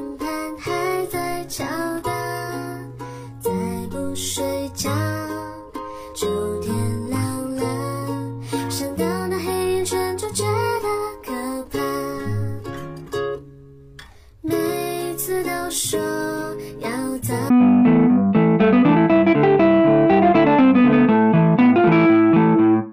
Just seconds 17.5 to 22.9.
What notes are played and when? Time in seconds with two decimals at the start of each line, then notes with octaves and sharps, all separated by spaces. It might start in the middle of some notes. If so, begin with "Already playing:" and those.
Already playing: B3
17.60 G2
17.85 E3 A3
18.10 G2
18.35 E3 A3
18.60 G2 A3
18.73 B3
18.85 E3 D4
18.89 A3
18.97 E4
19.09 G2 E4
19.27 E4
19.35 D3 A3
19.43 G4
19.59 G2 E4
19.84 D3 A3
20.10 G2 G4
20.22 F4
20.34 D3 A3 E4
20.47 D4
20.59 G2 C4
20.75 B3
20.84 D3 A3
20.93 B3
21.09 A2 A3
21.33 E3 A3
21.59 A2 B3
21.76 F4
21.84 E3 A3
21.92 E4
22.09 A2
22.33 E3 A3
22.59 A2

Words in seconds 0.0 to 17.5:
盘还在敲打，再不睡觉就天亮了。想到那黑眼圈就觉得可怕。每次都说要早